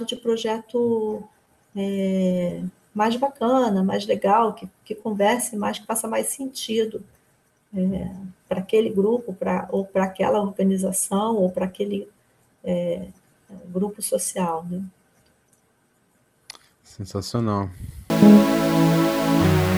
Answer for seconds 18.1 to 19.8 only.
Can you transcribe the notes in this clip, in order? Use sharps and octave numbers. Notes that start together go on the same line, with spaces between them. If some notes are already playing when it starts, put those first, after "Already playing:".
Already playing: E3 A3 C#4 E4
G#3
F#2 D#3 F#3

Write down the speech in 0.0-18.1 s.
de projeto é, mais bacana, mais legal, que, que converse mais, que faça mais sentido é, para aquele grupo, pra, ou para aquela organização, ou para aquele é, grupo social. Né? Sensacional,